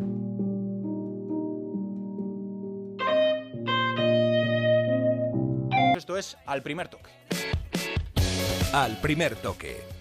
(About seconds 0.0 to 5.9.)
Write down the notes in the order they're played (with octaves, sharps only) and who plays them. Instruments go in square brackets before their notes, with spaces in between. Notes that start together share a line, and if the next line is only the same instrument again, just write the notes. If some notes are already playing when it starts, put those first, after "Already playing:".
Already playing: [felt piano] A#2 G3
G3
D#4
D#4
G3
G3
G4
[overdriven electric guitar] C5
[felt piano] C4 [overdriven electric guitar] D#5
[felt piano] A#2
[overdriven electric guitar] C5
[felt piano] A#2 [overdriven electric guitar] D#5
[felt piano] A#2
C4
C2
[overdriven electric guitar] G5
[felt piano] C4 [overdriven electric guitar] F5